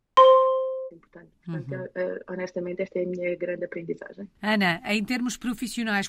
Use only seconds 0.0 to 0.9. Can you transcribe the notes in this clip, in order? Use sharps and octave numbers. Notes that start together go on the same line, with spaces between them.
C5 C6